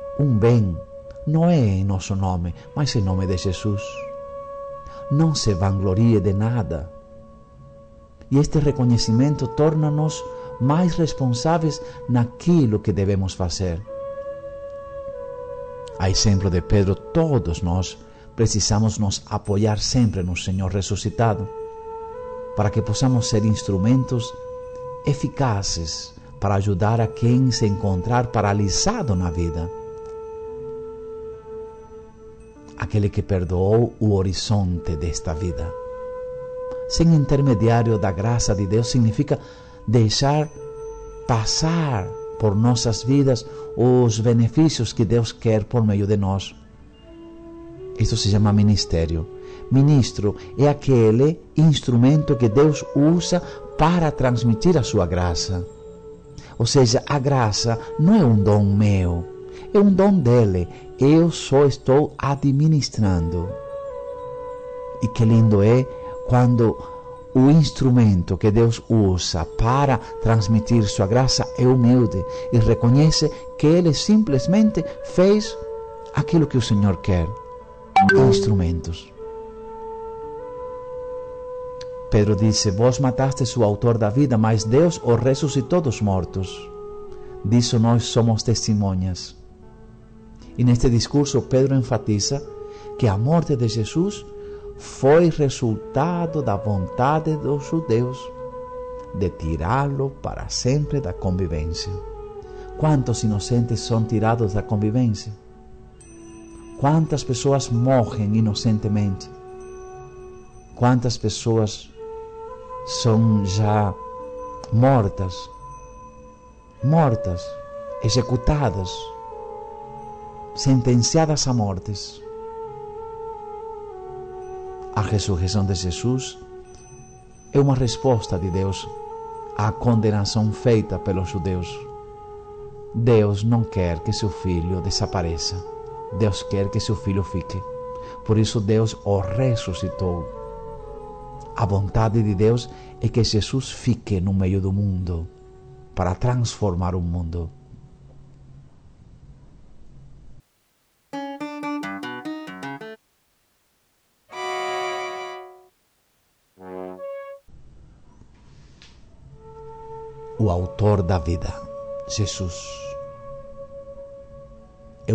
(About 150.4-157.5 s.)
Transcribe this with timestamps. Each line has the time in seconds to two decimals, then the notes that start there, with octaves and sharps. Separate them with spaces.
151.13 C#4
151.40 D4
151.63 D4
151.83 G2
152.03 B2
152.25 D#4
152.47 F#2
152.63 C#3
152.81 A3
154.34 F#4 C#5 D#5 F5 B5 D6
156.59 F#2
156.99 C#5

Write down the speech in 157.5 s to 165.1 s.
O autor da vida. Jesus. É